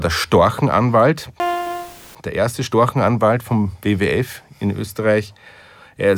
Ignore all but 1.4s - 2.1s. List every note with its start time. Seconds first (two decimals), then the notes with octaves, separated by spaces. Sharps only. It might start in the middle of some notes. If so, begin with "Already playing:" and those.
Already playing: F4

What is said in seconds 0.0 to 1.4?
der Storchenanwalt,